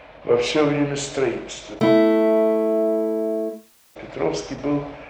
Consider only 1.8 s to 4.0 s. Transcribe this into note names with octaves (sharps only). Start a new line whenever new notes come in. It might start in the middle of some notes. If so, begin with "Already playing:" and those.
A3 E4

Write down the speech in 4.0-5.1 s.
Петровский был